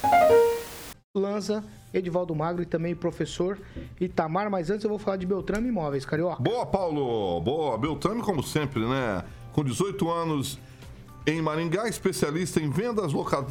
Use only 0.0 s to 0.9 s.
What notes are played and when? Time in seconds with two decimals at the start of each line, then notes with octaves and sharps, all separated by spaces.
0.04 G#5
0.12 F5
0.21 D#5
0.29 A#4